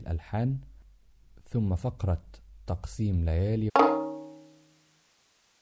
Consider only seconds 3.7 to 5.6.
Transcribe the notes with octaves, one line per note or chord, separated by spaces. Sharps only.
D#3 C#4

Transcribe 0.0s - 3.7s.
الألحان ثم فقرة تقسيم ليالي